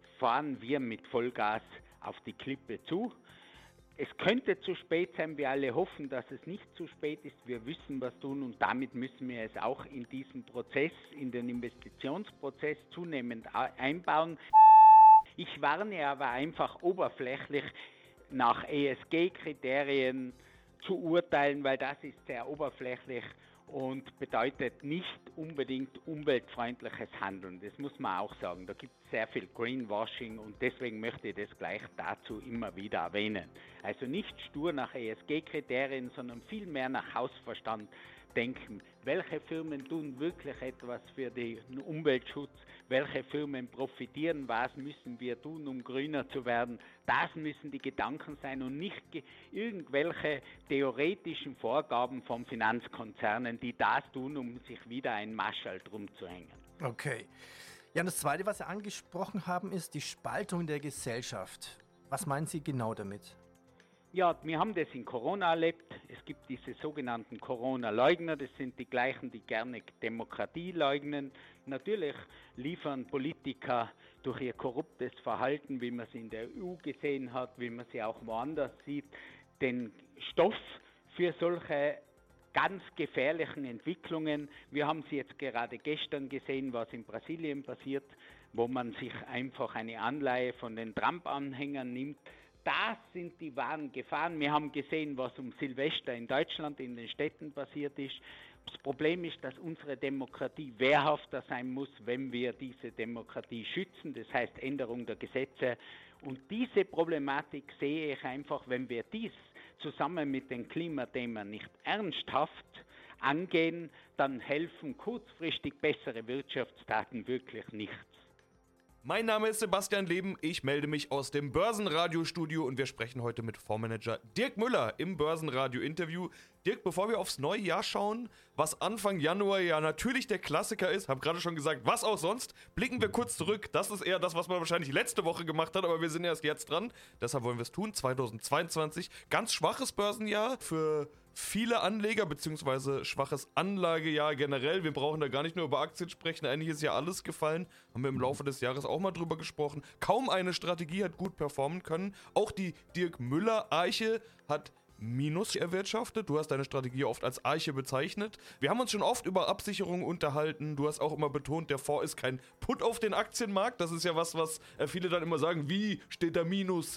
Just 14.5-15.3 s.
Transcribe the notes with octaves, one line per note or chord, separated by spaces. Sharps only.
A5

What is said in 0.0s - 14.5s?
fahren wir mit Vollgas auf die Klippe zu. Es könnte zu spät sein, wir alle hoffen, dass es nicht zu spät ist. Wir wissen, was tun und damit müssen wir es auch in diesen Prozess, in den Investitionsprozess zunehmend einbauen.